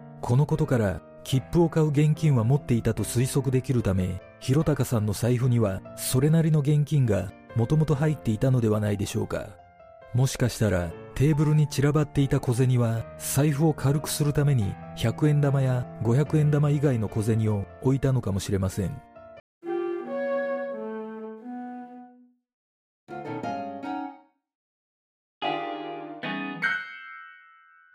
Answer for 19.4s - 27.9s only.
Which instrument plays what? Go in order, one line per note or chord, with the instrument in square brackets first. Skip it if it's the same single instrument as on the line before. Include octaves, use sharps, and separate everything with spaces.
[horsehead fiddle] F4 G4
B3 C#5
A3
B3
[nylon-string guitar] D2 F4
B2 D#3 C#4 D#4 A4
G2 G#3 C#4 D#5 F5 G#5
C#4 D#4 F#5 G5
[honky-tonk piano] D#3 D4 F4 [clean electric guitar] G4 G#4
[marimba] E3 G3 C#4 [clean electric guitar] B3 D#4 G#4 [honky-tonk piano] A6
[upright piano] E6 F#6 G6 A#6 C7 C#7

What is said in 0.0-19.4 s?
このことから、切符を買う現金は持っていたと推測できるため、広高さんの財布にはそれなりの現金がもともと入っていたのではないでしょうか。もしかしたらテーブルに散らばっていた小銭は財布を軽くするために100円玉や500円玉以外の小銭を置いたのかもしれません。